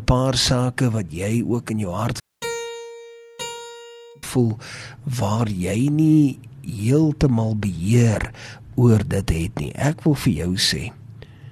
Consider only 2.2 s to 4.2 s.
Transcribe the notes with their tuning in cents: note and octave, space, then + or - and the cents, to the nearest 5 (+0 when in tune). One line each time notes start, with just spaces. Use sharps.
A#4 +0
A#4 +15